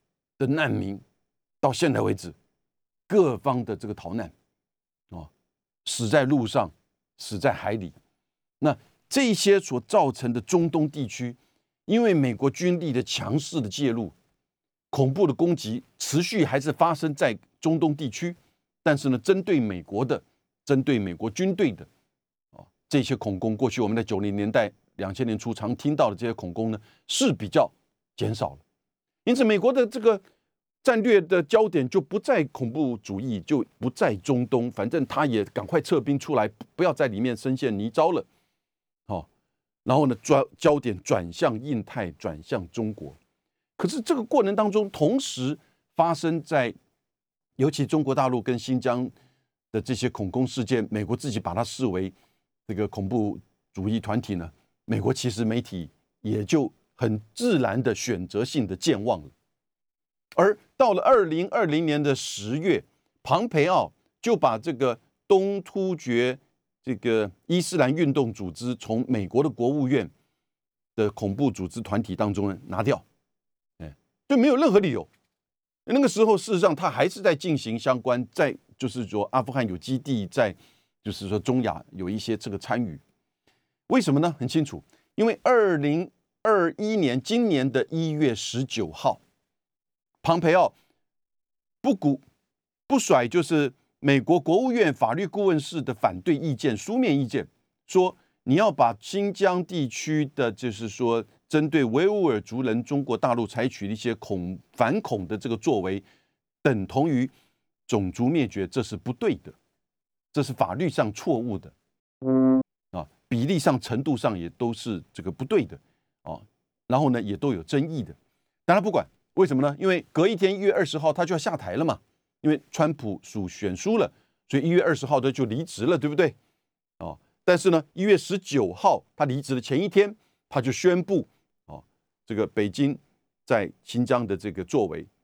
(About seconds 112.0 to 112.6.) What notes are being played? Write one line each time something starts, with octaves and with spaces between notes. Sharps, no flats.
C3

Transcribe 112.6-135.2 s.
啊，比例上、程度上也都是这个不对的啊。然后呢，也都有争议的。当然不管为什么呢？因为隔一天一月二十号他就要下台了嘛，因为川普属选输了，所以一月二十号他就离职了，对不对？哦，但是呢，一月十九号他离职的前一天，他就宣布，这个北京在新疆的这个作为